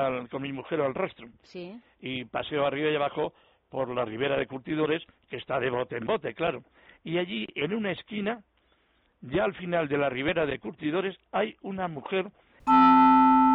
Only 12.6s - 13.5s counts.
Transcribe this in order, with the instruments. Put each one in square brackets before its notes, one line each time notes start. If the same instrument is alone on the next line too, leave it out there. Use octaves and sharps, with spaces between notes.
[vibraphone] C4 A5 E6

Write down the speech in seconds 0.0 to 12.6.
con mi mujer al rastro. Sí. Y paseo arriba y abajo por la ribera de curtidores, que está de bote en bote, claro. Y allí, en una esquina, ya al final de la ribera de curtidores, hay una mujer